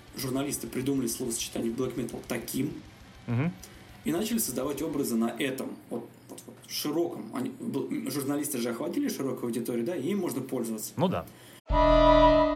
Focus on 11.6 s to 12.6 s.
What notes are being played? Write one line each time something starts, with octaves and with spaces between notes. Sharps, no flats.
E1 D4 D#5 E5 B5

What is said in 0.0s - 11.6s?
журналисты придумали словосочетание black metal таким, угу. и начали создавать образы на этом, вот, вот, вот широком. Они, журналисты же охватили широкую аудиторию, да, и им можно пользоваться. Ну да.